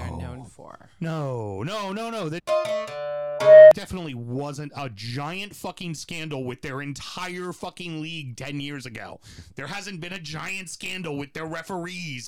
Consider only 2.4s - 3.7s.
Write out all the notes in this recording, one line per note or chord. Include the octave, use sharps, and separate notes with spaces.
F4 D#5
A3 D#5
D3
C#3 G#3 D#4 A4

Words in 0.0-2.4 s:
are known for. No, no, no, no. There